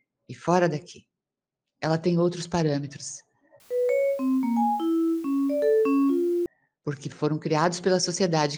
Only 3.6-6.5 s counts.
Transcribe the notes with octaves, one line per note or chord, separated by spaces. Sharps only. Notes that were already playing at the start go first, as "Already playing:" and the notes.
B4
C#5
C4
A#3
G#5
E4
C#4
D5
A4
C#4
F4